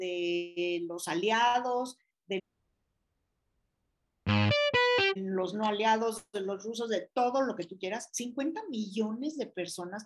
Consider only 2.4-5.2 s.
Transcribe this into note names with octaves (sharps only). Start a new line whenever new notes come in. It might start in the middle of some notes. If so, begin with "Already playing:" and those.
G#2
D5
B4
G4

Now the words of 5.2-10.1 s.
los no aliados, de los rusos, de todo lo que tú quieras, 50 millones de personas,